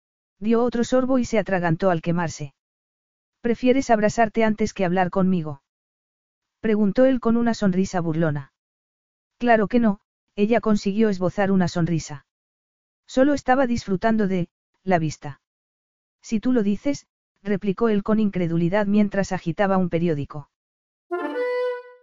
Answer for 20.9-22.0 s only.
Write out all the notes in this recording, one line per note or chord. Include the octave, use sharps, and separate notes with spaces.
F4
A4
D4
D5
B4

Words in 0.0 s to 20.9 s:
Dio otro sorbo y se atragantó al quemarse. ¿Prefieres abrazarte antes que hablar conmigo? Preguntó él con una sonrisa burlona. Claro que no, ella consiguió esbozar una sonrisa. Solo estaba disfrutando de, la vista. Si tú lo dices, replicó él con incredulidad mientras agitaba un periódico.